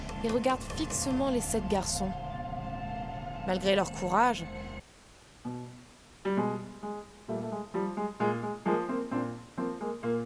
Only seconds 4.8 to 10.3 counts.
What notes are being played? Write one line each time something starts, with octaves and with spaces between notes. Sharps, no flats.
B2
G3
B2 G#3
G#3
A#2 G3 A3
A3
G#3
F3 G3
G#3
A#2 G#3
G#3
F3 G#3 A#3
A#3 C4
A#2 C4 D4
F3 A#3 C4
G#3 A#3
A#2 A#3